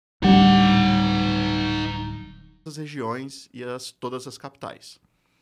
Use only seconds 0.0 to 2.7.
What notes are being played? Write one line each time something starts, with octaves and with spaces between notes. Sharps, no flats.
D1 G3 D4 D#4 F#5